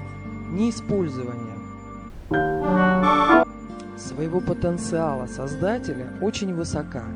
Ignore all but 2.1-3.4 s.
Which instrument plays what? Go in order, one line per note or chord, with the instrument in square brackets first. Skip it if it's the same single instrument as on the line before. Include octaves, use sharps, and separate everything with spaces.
[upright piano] D#2 G6
[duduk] F#3 [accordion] D4
[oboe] F#4
[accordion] D4 C#6 D6 [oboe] A4
[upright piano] B3 E5 F#5 [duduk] E4 [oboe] F4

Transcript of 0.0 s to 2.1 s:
неиспользование